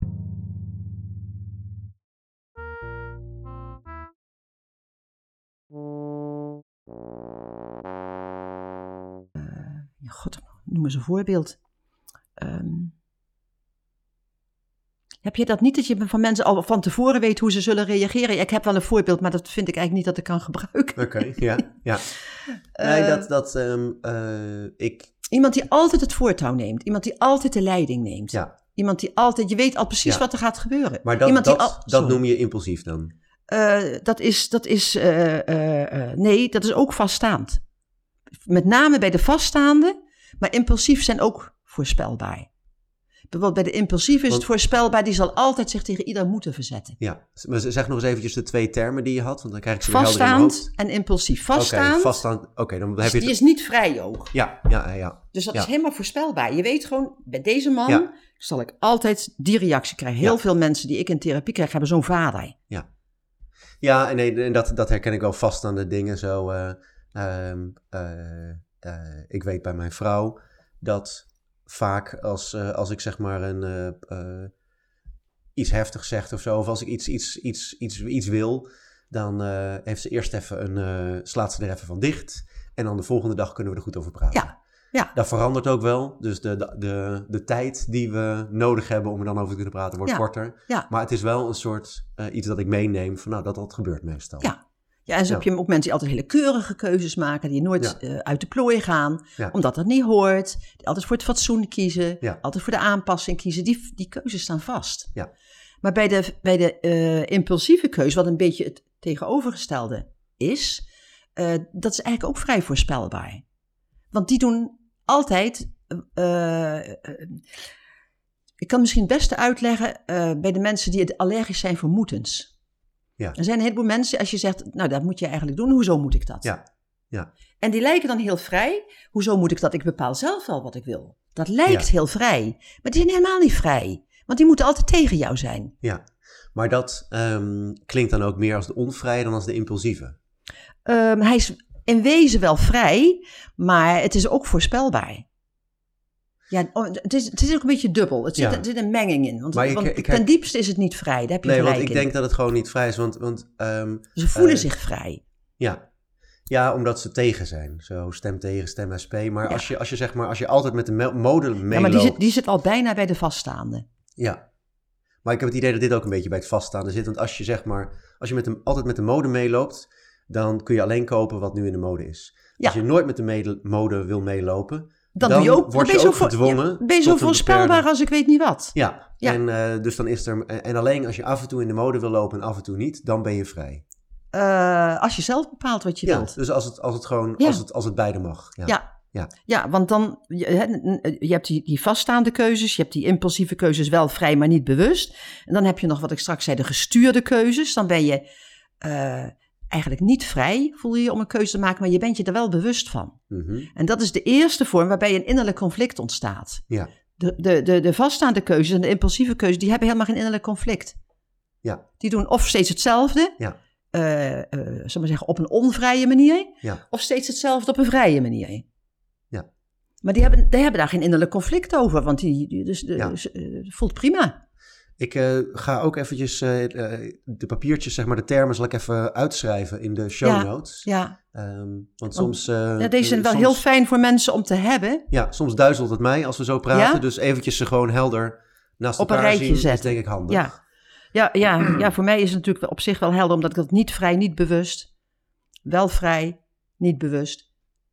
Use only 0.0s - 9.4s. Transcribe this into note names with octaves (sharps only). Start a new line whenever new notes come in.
F2 G#2 D#3 F#3
D#2 A#4
A#1 A#2
C4
D#2 E4
D3
A#1
F#2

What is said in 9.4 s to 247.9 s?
ja, god, noem eens een voorbeeld. Ehm, heb je dat niet, dat je van mensen al van tevoren weet hoe ze zullen reageren? Ik heb wel een voorbeeld, maar dat vind ik eigenlijk niet dat ik kan gebruiken. oké. ja, ja. Nee, Eh, dat, dat ehm, eh, ik, Iemand die altijd het voortouw neemt. Iemand die altijd de leiding neemt. ja. Iemand die altijd, je weet al precies Ja. wat er gaat gebeuren. Maar dat, Iemand dat, die al- dat noem je impulsief dan? Eh, dat is, dat is eh, eh, nee, dat is ook vaststaand. Met name bij de vaststaande, maar impulsief zijn ook voorspelbaar. Bijvoorbeeld bij de impulsief is Want- het voorspelbaar, die zal altijd zich tegen ieder moeten verzetten. Ja, maar zeg nog eens eventjes de twee termen die je had, want dan krijg ik ze weer helder in mijn hoofd. Vaststaand en impulsief. Oké, Vaststaand, vaststaand. Oké, dan heb je die is niet vrij ook. Ja, ja, ja. Dus dat Ja. is helemaal voorspelbaar. Je weet gewoon, bij deze man Ja. zal ik altijd die reactie krijgen. Heel Ja. veel mensen die ik in therapie krijg, hebben zo'n vader. Ja, en, nee, en dat, dat herken ik wel vast aan de dingen. Zo, eh, ehm, eh, eh, ik weet bij mijn vrouw dat vaak als, eh, als ik zeg maar een, eh, eh, iets heftigs zeg of zo, of als ik iets, iets, iets, iets, iets wil, dan heeft ze eerst even een, slaat ze er even van dicht. En dan de volgende dag kunnen we er goed over praten. Ja, ja. Dat verandert ook wel. Dus de, de, de, de tijd die we nodig hebben om er dan over te kunnen praten wordt Ja. korter. Ja. Maar het is wel een soort iets dat ik meeneem van nou, dat dat gebeurt meestal. Ja. Ja, en zo heb je ook mensen die altijd hele keurige keuzes maken, die nooit eh, uit de plooi gaan, omdat dat niet hoort, die altijd voor het fatsoen kiezen, altijd voor de aanpassing kiezen, die, die keuzes staan vast. Ja. Maar bij de, bij de eh, impulsieve keuze, wat een beetje het tegenovergestelde is, eh, dat is eigenlijk ook vrij voorspelbaar. Want die doen altijd. ik kan misschien het beste uitleggen bij de mensen die allergisch zijn voor moetens. Ja. Er zijn een heleboel mensen, als je zegt, nou dat moet je eigenlijk doen, hoezo moet ik dat? Ja. Ja. En die lijken dan heel vrij. Hoezo moet ik dat? Ik bepaal zelf wel wat ik wil. Dat lijkt Ja. heel vrij, maar die zijn helemaal niet vrij. Want die moeten altijd tegen jou zijn. Ja, maar dat ehm, klinkt dan ook meer als de onvrije dan als de impulsieve. Ehm, hij is in wezen wel vrij, maar het is ook voorspelbaar. Ja, oh, het is, het is ook een beetje dubbel. Het zit, Ja. er zit een menging in. Want, Maar want ik ten diepste is het niet vrij. Daar heb je Nee, want ik in. denk dat het gewoon niet vrij is. Want, want ehm, Ze voelen eh, zich vrij. ja. ja, omdat ze tegen zijn. Zo stem tegen, stem SP. Maar Ja. als, je, als je zeg maar, als je altijd met de mode meeloopt. Ja, maar die zit, die zit al bijna bij de vaststaande. Ja. Maar ik heb het idee dat dit ook een beetje bij het vaststaande zit. Want als je zeg maar, als je met de, altijd met de mode meeloopt, dan kun je alleen kopen wat nu in de mode is. Ja. Als je nooit met de mode wil meelopen, Dan, Dan doe je ook, word je gedwongen ja, ben je zo voorspelbaar als ik weet niet wat. ja. Ja. En eh, dus dan is er, en alleen als je af en toe in de mode wil lopen en af en toe niet, dan ben je vrij. Eh, als je zelf bepaalt wat je Ja, wilt. dus als het, als het gewoon, Ja. als het, als het beide mag. Ja. Ja. Ja. Want dan, je, je hebt die, die vaststaande keuzes, je hebt die impulsieve keuzes wel vrij, maar niet bewust. En dan heb je nog wat ik straks zei, de gestuurde keuzes. Dan ben je eh, eigenlijk niet vrij, voel je je om een keuze te maken, maar je bent je er wel bewust van. Mhm. En dat is de eerste vorm waarbij een innerlijk conflict ontstaat. ja. De, de, de, de vaststaande keuzes en de impulsieve keuzes, die hebben helemaal geen innerlijk conflict. Ja. Die doen of steeds hetzelfde, Ja. eh, eh, zullen we zeggen, op een onvrije manier, Ja. of steeds hetzelfde op een vrije manier. Ja. Maar die hebben, die hebben daar geen innerlijk conflict over, want die, die dus, Ja. dus, eh, voelt prima. Ik eh, ga ook eventjes eh, eh, de papiertjes, zeg maar de termen, zal ik even uitschrijven in de show notes. Ja. Ehm, want soms... eh, Ja, deze zijn wel soms- heel fijn voor mensen om te hebben. Ja, soms duizelt het mij als we zo praten. Ja? Dus eventjes ze gewoon helder naast Op een rijtje zien is zetten. denk ik handig. Ja. Ja, ja, ja, voor mij is het natuurlijk op zich wel helder, omdat ik dat niet vrij, niet bewust, wel vrij, niet bewust,